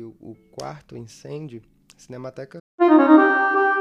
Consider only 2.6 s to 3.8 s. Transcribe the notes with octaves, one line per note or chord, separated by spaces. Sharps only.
F4
D#4
C#4
D#4
G4
G4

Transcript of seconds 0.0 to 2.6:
o, o quarto incêndio, a Cinemateca